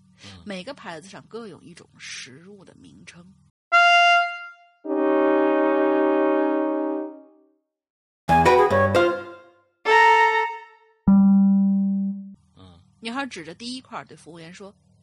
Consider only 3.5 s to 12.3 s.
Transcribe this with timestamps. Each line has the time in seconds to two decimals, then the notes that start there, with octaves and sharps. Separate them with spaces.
3.73 F5
4.86 C#4 D#4 G4
8.29 E2 G#5
8.45 F#4 B4 G5 B5
8.58 G#4
8.70 G2 C#5
8.95 F4 C5 F5
9.85 A4 A#5
11.08 G3